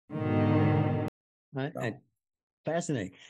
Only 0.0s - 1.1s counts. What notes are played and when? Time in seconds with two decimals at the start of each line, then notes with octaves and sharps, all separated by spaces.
0.15 G#2 B2 D3 D#3